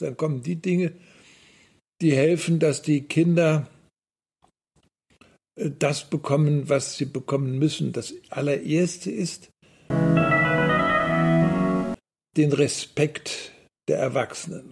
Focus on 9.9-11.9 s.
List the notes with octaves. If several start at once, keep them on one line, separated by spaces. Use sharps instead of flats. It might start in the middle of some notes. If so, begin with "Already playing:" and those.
Already playing: C#3 E3 G#3
D#3 A#3 C#4 E5
E5
B4
F#3 C#4 B4
D#5
E5
D#5
E3 B3 E5
F#3 A#3 C#4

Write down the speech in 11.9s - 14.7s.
den Respekt der Erwachsenen.